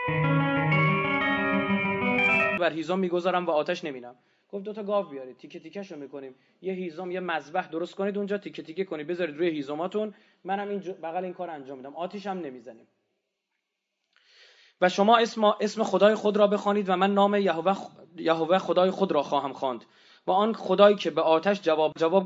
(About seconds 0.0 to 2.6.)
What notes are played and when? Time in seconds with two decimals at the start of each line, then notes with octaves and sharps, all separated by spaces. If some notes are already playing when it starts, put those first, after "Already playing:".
Already playing: B4
0.08 D#3
0.24 C#4
0.40 C#4
0.56 D#3
0.72 G3 C#5
0.89 G3
1.04 C#4
1.21 C#4 D#5
1.37 G3
1.53 G3
1.70 G3
1.85 G3
2.02 B3
2.18 G3 G5
2.29 E5
2.34 G3
2.40 D#5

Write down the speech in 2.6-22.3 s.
بر هیزم می‌گذارم و آتش نمینم گفت دو تا گاو بیارید تیکه تیکه رو می‌کنیم. یه هیزم یه مذبح درست کنید اونجا تیکه تیکه کنید بذارید روی هیزماتون. منم این بغل این کار انجام میدم. آتیش هم نمی‌زنیم. و شما اسم, اسم خدای خود را بخوانید و من نام یهوه, خدای خود را خواهم خواند. و آن خدایی که به آتش جواب جواب